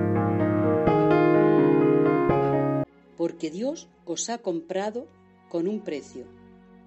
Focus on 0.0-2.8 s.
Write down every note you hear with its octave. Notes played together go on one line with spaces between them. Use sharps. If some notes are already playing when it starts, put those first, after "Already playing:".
Already playing: G#2 F3 A#3 D#4
A#2
D#4
A#3
D#3 G#4
F4
G#3
C#3
G#4
F4
C#3 G#4
D#4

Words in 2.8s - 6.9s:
porque Dios os ha comprado con un precio.